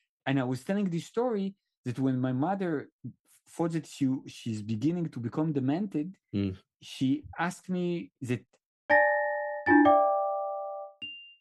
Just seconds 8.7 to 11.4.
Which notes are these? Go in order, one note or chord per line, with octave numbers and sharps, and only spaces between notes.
D5 G#5 A5 A6 A#6
D4 E4 F4 G#5 A6
D5 E5 G5 D6
F7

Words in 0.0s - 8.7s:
and I was telling this story that when my mother thought that she, she's beginning to become demented, mm. she asked me that